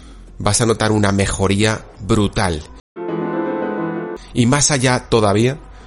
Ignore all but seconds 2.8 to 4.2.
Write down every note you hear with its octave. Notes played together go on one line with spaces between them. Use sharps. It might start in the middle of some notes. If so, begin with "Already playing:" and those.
F3 A3
E3 G#3
B3 D4
C4 E4
A3 C4
G#3 B3
E3 G#3
F3 A3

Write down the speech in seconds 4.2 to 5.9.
Y más allá todavía,